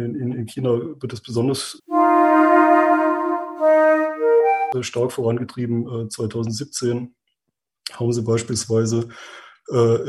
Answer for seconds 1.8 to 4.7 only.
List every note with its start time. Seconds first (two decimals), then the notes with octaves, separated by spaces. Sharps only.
1.89 D#4 F4
3.56 D#4
4.19 A#4
4.43 G5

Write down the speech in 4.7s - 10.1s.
äh, stark vorangetrieben. Äh, 2017 haben sie beispielsweise äh,